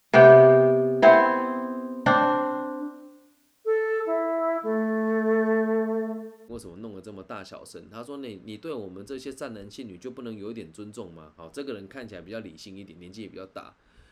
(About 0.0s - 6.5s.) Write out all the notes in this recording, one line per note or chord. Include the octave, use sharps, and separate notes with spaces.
C3 B3 G4 G5
B3 C4 E4
C4 D4
A4
E4
A3